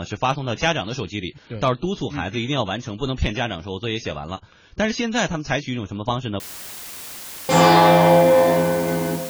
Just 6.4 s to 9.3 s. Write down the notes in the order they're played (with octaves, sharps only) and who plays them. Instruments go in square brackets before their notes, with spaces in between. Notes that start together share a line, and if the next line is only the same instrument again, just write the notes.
[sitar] E2 G#2 C4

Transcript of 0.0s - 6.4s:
是发送到家长的手机里对，到时候督促孩子一定要完成，不能骗家长说我作业写完了。但是现在他们采取一种什么方式呢？